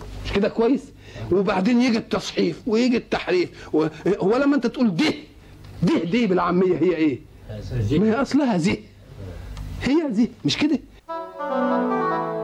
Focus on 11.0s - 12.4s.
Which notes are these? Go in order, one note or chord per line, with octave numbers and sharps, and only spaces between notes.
F#3 E4
F#3
D4
B3 C4
D4
A3 E4
E3 G4
F#4
A3 E4